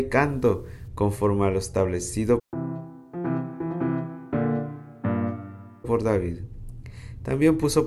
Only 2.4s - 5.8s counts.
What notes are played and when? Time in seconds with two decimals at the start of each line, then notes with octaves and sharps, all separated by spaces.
2.53 C3 E3
3.13 F3
3.24 C3 E3
3.60 E3
3.70 F3
3.80 C3 E3
4.33 A#2 D3
5.04 G2 A#2